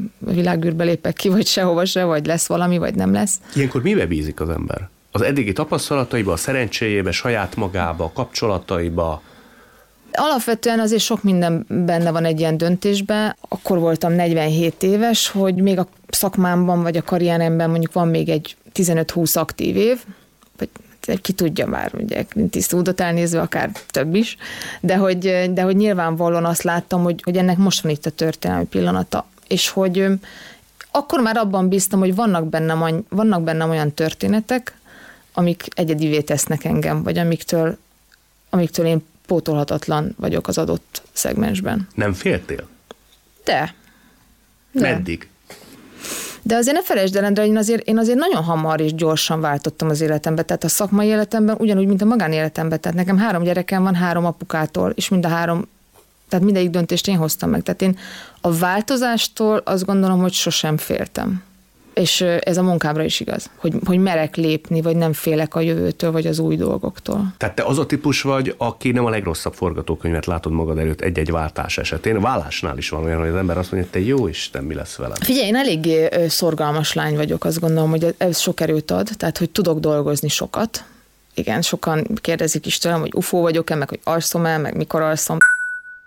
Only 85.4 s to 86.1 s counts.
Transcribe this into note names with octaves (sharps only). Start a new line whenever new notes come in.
F#6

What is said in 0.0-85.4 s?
világűrbe lépek ki, vagy sehova se, vagy lesz valami, vagy nem lesz. Ilyenkor mibe bízik az ember? Az eddigi tapasztalataiba, a szerencséjébe, saját magába, a kapcsolataiba, Alapvetően azért sok minden benne van egy ilyen döntésben. Akkor voltam 47 éves, hogy még a szakmámban vagy a karrieremben mondjuk van még egy 15-20 aktív év, ki tudja már, ugye Clint Eastwoodot elnézve akár több is, de hogy, de hogy nyilvánvalóan azt láttam, hogy, hogy ennek most van itt a történelmi pillanata, és hogy akkor már abban bíztam, hogy vannak bennem, vannak bennem olyan történetek, amik egyedivé tesznek engem, vagy amiktől, amiktől én pótolhatatlan vagyok az adott szegmensben. Nem féltél? De. de. Meddig? De azért ne felejtsd el, Endre, én azért, én azért nagyon hamar és gyorsan váltottam az életembe, tehát a szakmai életemben ugyanúgy, mint a magánéletemben. Tehát nekem három gyerekem van három apukától, és mind a három tehát mindegyik döntést én hoztam meg. Tehát én a változástól azt gondolom, hogy sosem féltem és ez a munkámra is igaz, hogy, hogy merek lépni, vagy nem félek a jövőtől, vagy az új dolgoktól. Tehát te az a típus vagy, aki nem a legrosszabb forgatókönyvet látod magad előtt egy-egy váltás esetén. Vállásnál is van olyan, hogy az ember azt mondja, hogy te jó Isten, mi lesz velem. Figyelj, én eléggé szorgalmas lány vagyok, azt gondolom, hogy ez sok erőt ad, tehát hogy tudok dolgozni sokat, igen, sokan kérdezik is tőlem, hogy ufó vagyok-e, meg hogy alszom-e, meg mikor alszom.